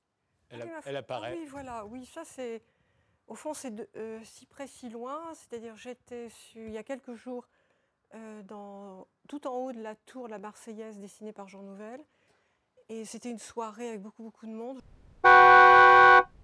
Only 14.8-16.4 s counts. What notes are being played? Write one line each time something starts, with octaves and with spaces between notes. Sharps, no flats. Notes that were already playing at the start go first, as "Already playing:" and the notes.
F#4 B4 F#5 G5